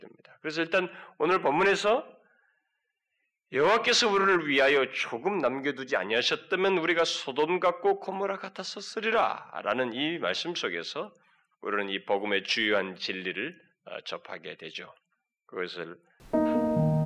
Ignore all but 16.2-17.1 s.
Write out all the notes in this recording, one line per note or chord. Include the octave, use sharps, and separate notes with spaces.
A#3 D#4
A#3
D#3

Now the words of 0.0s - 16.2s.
됩니다. 그래서 일단 오늘 본문에서 여호와께서 우리를 위하여 조금 남겨두지 아니하셨다면 우리가 소돔 같고 고모라 같았었으리라라는 이 말씀 속에서 우리는 이 복음의 주요한 진리를 어, 접하게 되죠. 그것을